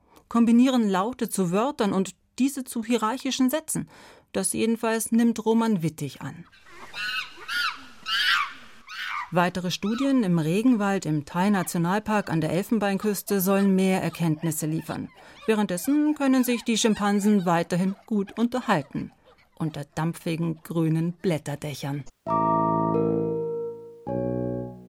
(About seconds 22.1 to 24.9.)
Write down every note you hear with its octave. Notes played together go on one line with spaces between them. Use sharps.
A1 E5 A#5 D6
A#4
B1 C#5 G#5